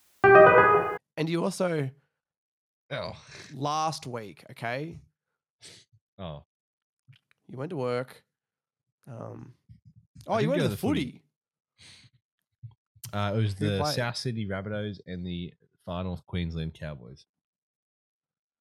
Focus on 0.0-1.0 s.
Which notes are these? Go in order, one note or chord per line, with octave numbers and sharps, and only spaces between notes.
G4
D#5
B4
G#4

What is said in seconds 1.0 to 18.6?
and you also Oh, last week. Okay, oh, you went to work. Um, oh, you went to to the the footy. footy. Uh, it was Who the played? South Sydney Rabbitohs and the Far North Queensland Cowboys.